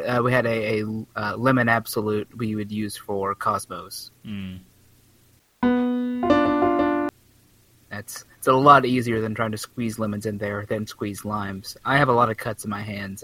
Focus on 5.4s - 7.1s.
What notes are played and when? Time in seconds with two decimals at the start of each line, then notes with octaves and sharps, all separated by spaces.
5.63 B3
6.23 F4
6.30 D4
6.46 D4
6.62 F4
6.79 D4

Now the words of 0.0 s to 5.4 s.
uh, we had a, a uh, lemon Absolut we would use for Cosmos. Mm.